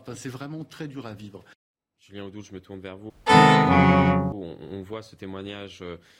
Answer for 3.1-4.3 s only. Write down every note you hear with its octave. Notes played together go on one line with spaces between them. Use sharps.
C3 D#3 G#3 B3 A4
F2 C#3 F#3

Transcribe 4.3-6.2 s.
On, voit ce témoignage euh,